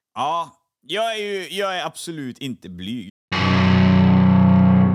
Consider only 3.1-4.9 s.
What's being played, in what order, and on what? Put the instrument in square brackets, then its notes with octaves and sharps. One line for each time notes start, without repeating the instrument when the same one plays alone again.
[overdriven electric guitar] B1 F#2